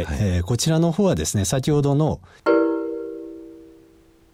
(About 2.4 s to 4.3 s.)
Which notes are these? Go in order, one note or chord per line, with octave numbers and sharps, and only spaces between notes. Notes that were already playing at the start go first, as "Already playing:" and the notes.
E4 G4 A#4 B4 D5